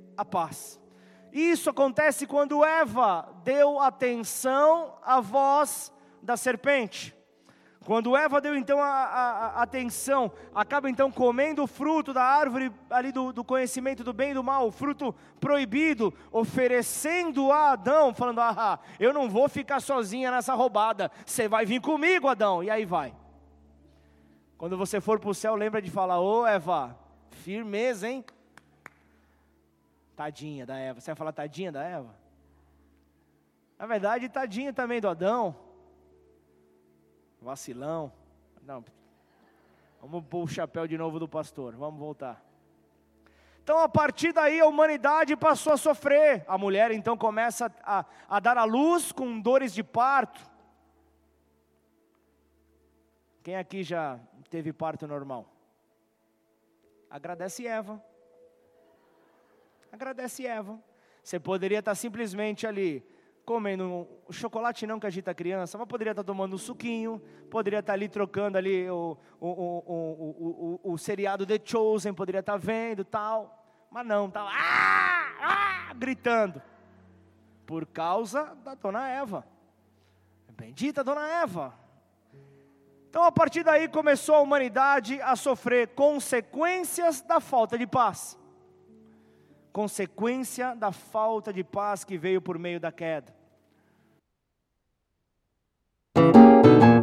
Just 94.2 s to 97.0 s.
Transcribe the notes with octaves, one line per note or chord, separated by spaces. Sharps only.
C#3 E3
A#3 C#4 G4 G#4 F5
B2 D3 B3 D#4 A4
E2 A#2 G#5 A5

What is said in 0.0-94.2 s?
a paz. Isso acontece quando Eva deu atenção à voz da serpente. Quando Eva deu então a, a, a, atenção, acaba então comendo o fruto da árvore ali do, do, conhecimento do bem e do mal, o fruto proibido, oferecendo a Adão, falando: Ah, eu não vou ficar sozinha nessa roubada, você vai vir comigo, Adão. E aí vai. Quando você for para o céu, lembra de falar: Ô oh, Eva, firmeza, hein? Tadinha da Eva. Você vai falar tadinha da Eva? Na verdade, tadinha também do Adão. Vacilão. Não. Vamos pôr o chapéu de novo do pastor. Vamos voltar. Então, a partir daí, a humanidade passou a sofrer. A mulher então começa a, a dar à luz com dores de parto. Quem aqui já teve parto normal? Agradece Eva. Agradece Eva. Você poderia estar simplesmente ali comendo um chocolate não que agita a criança, mas poderia estar tomando um suquinho, poderia estar ali trocando ali o, o, o, o, o seriado The Chosen, poderia estar vendo tal, mas não, estava ah, ah, gritando, por causa da dona Eva. Bendita dona Eva. Então a partir daí começou a humanidade a sofrer consequências da falta de paz consequência da falta de paz que veio por meio da queda.